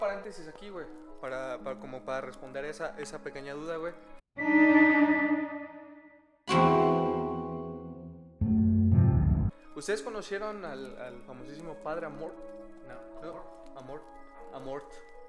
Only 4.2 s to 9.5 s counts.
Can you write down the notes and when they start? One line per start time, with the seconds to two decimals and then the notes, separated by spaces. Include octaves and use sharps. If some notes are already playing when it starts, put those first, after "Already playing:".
4.38 D4 D#4 B6
6.48 E2 C4 F#4 B5
8.41 F#2 A3
8.91 G#2 C3 F3
9.11 G#1 D2
9.30 G1